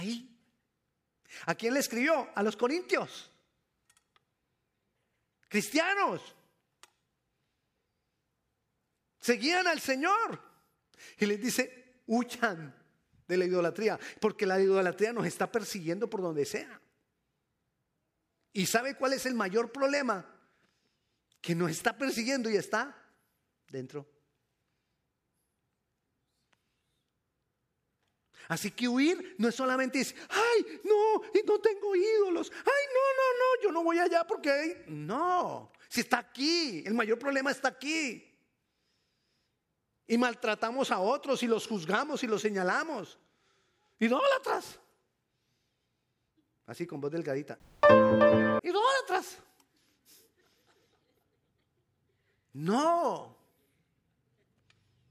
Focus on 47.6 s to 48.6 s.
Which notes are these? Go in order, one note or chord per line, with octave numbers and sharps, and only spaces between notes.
D5
A2 C5
A2
D5
A2